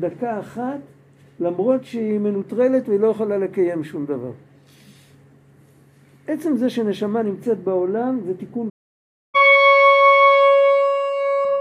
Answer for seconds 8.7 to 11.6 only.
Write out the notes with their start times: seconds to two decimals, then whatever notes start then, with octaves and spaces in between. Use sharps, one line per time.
9.35 C#5 C#6